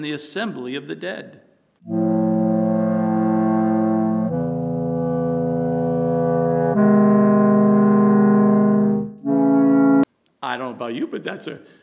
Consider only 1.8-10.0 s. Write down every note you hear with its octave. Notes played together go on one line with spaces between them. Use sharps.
A2 F3 A3
E2 C#3 E3
E2 C3 D#3 G#3
C#3 E3 A3 C#4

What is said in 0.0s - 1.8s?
the assembly of the dead.